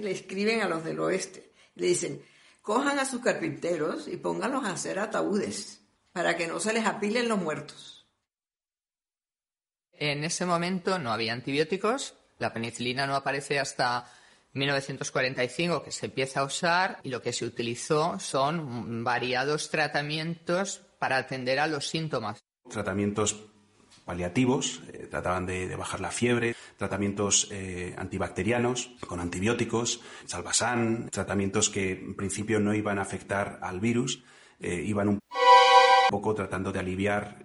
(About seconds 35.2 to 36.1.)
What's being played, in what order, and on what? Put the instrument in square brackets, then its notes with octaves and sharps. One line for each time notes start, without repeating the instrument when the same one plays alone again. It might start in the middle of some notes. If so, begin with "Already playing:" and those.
[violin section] B4 C5 G5 B5 C#6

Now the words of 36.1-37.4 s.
poco tratando de aliviar,